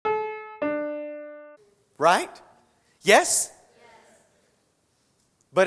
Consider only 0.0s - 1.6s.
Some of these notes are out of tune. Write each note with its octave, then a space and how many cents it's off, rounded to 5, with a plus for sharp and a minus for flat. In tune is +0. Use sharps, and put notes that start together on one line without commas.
A4 -35
D4 +20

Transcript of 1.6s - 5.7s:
right? Yes? yes? But